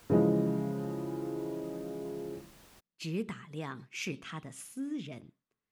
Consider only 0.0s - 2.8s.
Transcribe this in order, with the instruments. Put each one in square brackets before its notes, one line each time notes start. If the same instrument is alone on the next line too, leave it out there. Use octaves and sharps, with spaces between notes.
[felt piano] C#3 E3 F3 G#3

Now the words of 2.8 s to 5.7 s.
只打量是他的私人。